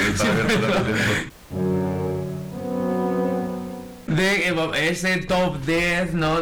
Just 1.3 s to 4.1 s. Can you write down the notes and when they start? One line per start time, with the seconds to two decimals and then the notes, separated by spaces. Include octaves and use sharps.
1.49 F#2 D3 F#3
2.53 F#2 F#3 B3 C4